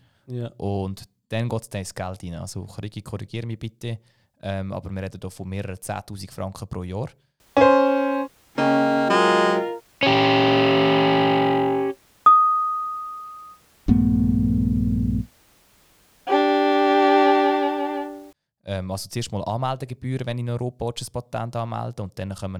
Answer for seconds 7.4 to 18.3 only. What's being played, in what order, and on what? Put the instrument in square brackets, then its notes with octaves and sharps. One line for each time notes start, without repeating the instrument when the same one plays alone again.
[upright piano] C#4 C5
[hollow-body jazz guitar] C#3 [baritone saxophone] A#3 [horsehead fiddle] C#4 [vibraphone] D#5 G5
[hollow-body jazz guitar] F#3 [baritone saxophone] G#3 [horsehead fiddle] F4 A#4
[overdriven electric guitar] C#4 G4
[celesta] D#6
[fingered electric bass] A#1 G2 A3 B3
[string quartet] D4 G4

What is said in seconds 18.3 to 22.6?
Ähm, also zuerst mal Anmeldegebühren, wenn ich in Europa ein Patent anmelde und dann kommen